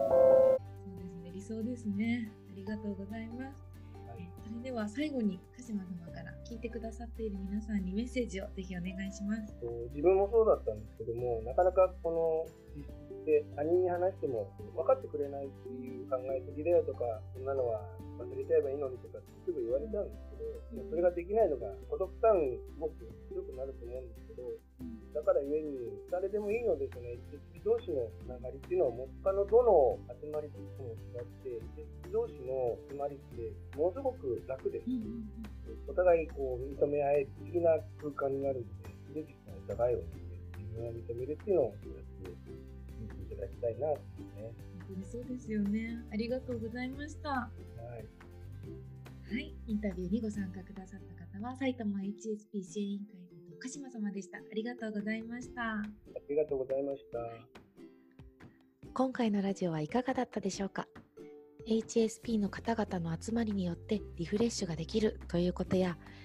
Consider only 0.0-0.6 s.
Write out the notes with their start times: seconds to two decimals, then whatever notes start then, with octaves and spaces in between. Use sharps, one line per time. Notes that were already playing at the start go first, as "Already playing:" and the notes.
Already playing: C#5 E5 F5
0.11 C5
0.31 C5